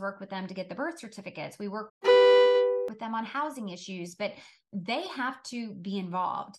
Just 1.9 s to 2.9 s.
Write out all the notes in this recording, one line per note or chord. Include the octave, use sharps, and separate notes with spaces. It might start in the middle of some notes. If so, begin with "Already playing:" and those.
G4 B4